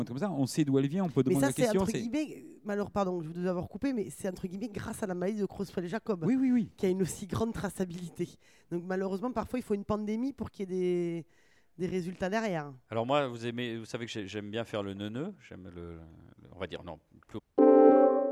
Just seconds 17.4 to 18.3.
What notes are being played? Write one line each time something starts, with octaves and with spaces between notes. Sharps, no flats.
C4 D4 G4 A4
C#5